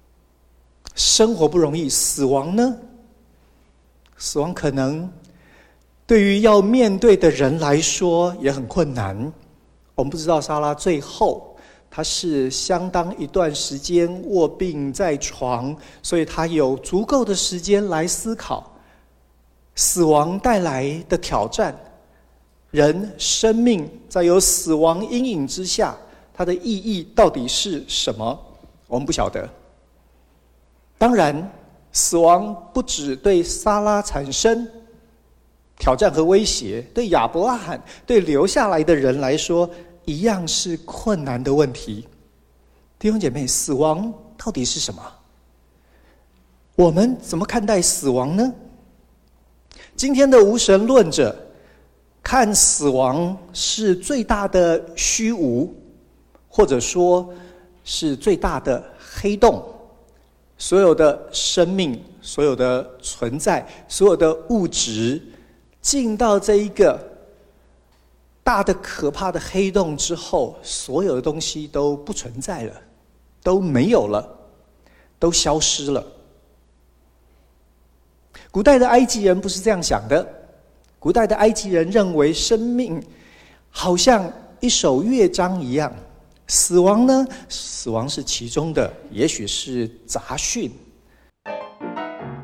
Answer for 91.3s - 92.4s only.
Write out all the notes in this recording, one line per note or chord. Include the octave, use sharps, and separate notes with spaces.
G#4 C5 D5 D#5 A5
C6
F3 A#3 D4
D#4 B4 E5 F#5 A#5
C#2 B2 A#3 G#4 F5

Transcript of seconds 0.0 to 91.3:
生活不容易，死亡呢？死亡可能对于要面对的人来说也很困难。我们不知道莎拉最后他是相当一段时间卧病在床，所以他有足够的时间来思考死亡带来的挑战。人生命在有死亡阴影之下，它的意义到底是什么？我们不晓得。当然，死亡不只对撒拉产生挑战和威胁，对亚伯拉罕、对留下来的人来说，一样是困难的问题。弟兄姐妹，死亡到底是什么？我们怎么看待死亡呢？今天的无神论者。看死亡是最大的虚无，或者说是最大的黑洞。所有的生命、所有的存在、所有的物质，进到这一个大的可怕的黑洞之后，所有的东西都不存在了，都没有了，都消失了。古代的埃及人不是这样想的。古代的埃及人认为，生命好像一首乐章一样，死亡呢？死亡是其中的，也许是杂讯，